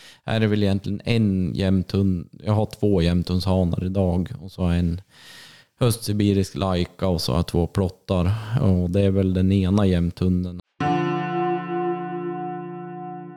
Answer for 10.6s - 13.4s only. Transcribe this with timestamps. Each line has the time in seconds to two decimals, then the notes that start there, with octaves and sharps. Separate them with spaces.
10.80 D3 F3 F4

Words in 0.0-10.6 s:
är det väl egentligen en jämthund. Jag har två jämthundshanar idag och så har jag en höstsibirisk laika och så har jag två plottar. Och det är väl den ena jämthunden,